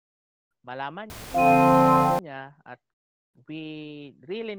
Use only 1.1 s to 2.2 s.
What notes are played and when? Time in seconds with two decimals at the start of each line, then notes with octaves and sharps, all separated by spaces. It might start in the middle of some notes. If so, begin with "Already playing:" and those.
1.34 D3 F3 C4 F4 F5 D#7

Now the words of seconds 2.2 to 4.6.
niya at we really